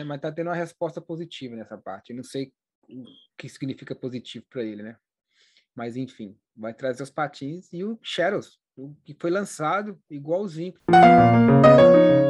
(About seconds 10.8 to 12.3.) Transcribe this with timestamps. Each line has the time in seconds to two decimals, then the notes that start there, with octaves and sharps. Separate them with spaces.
10.88 F3 F#5
11.03 B3 F5
11.17 A#2
11.33 A#3
11.48 C#3
11.63 B3 D#5
11.78 F3 C#5
11.94 D#4
12.09 C#3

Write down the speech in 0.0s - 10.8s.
Mas tá tendo uma resposta positiva nessa parte. Eu não sei o que significa positivo para ele, né? Mas enfim, vai trazer os patins e o Shadows, o que foi lançado igualzinho que